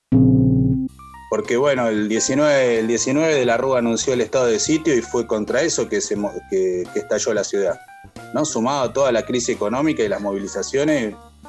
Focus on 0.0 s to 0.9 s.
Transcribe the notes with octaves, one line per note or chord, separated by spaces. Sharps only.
A#1 C#3 C4